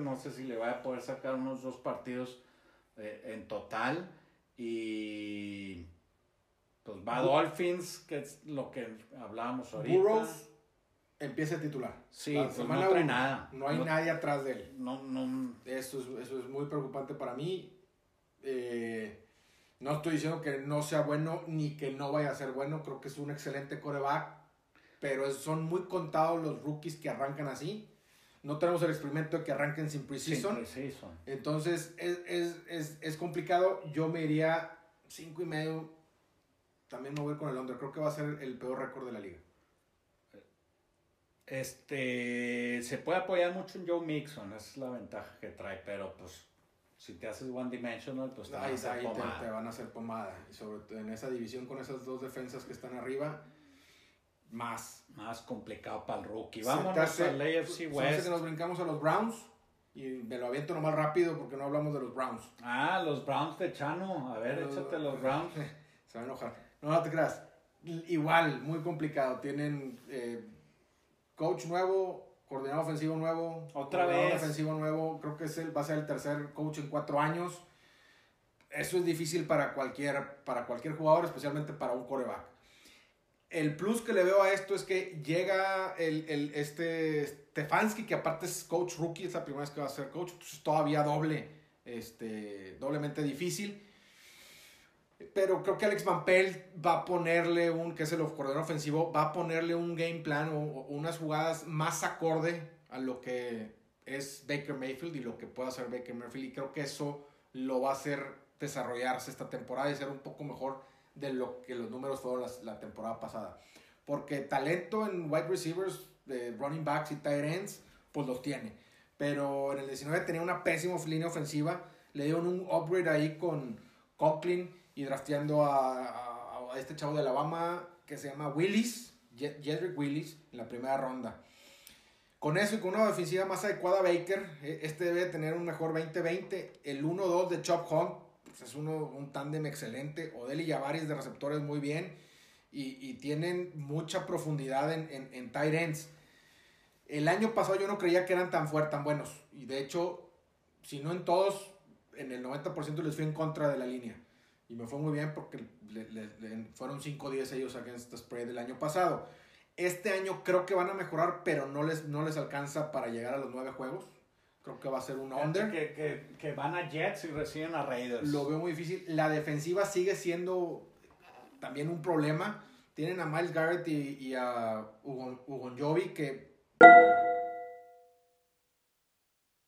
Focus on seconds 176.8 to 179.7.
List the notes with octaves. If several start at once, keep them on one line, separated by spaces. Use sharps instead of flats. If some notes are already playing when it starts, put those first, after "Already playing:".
B4 F5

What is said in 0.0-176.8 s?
No sé si le va a poder sacar unos dos partidos eh, en total. Y pues va Dolphins, que es lo que hablábamos ahorita. Burrows empieza a titular. Sí, pues no trae nada. No hay nadie atrás de él. No, no. Eso es, eso es muy preocupante para mí. Eh, no estoy diciendo que no sea bueno ni que no vaya a ser bueno. Creo que es un excelente coreback. Pero son muy contados los rookies que arrancan así. No tenemos el experimento de que arranquen sin precision. Entonces es, es, es, es complicado. Yo me iría cinco y medio también me voy con el under. Creo que va a ser el peor récord de la liga. Este, se puede apoyar mucho en Joe Mixon, esa es la ventaja que trae, pero pues si te haces one dimensional, pues te van a hacer pomada. Te, van a hacer pomada. Y sobre todo en esa división con esas dos defensas que están arriba, más. Más complicado para el rookie. Vamos al AFC West. que nos brincamos a los Browns. Y me lo aviento nomás rápido porque no hablamos de los Browns. Ah, los Browns de Chano. A ver, échate los Browns. Se va a enojar. No, no te creas. Igual, muy complicado. Tienen eh, coach nuevo, coordinador ofensivo nuevo. Otra vez. ofensivo nuevo. Creo que es el, va a ser el tercer coach en cuatro años. Eso es difícil para cualquier, para cualquier jugador, especialmente para un coreback. El plus que le veo a esto es que llega el, el, este Stefanski, que aparte es coach rookie, es la primera vez que va a ser coach, entonces todavía doble, este, doblemente difícil. Pero creo que Alex Van Pelt va a ponerle un, que es el coordinador ofensivo, va a ponerle un game plan o, unas jugadas más acorde a lo que es Baker Mayfield y lo que puede hacer Baker Mayfield. Y creo que eso lo va a hacer desarrollarse esta temporada y ser un poco mejor de lo que los números fueron la, temporada pasada. Porque talento en wide receivers, de running backs y tight ends, pues los tiene. Pero en el 19 tenía una pésima línea ofensiva. Le dieron un upgrade ahí con Conklin y drafteando a, este chavo de Alabama que se llama Willis, Jedrick Willis, en la primera ronda. Con eso y con una defensiva más adecuada Baker, e, este debe tener un mejor 2020. El 1-2 de Chop Hunt pues es uno, un tándem excelente. Odell y Javaris de receptores muy bien. Y, y tienen mucha profundidad en, en, en, tight ends. El año pasado yo no creía que eran tan fuertes, tan buenos. Y de hecho, si no en todos, en el 90% les fui en contra de la línea. Y me fue muy bien porque le, fueron 5-10 ellos against the spread del año pasado. Este año creo que van a mejorar, pero no les, no les alcanza para llegar a los 9 juegos. Creo que va a ser un under. Que, que, que, van a Jets y reciben a Raiders. Lo veo muy difícil. La defensiva sigue siendo también un problema. Tienen a Miles Garrett y, a Hugo, Jovi que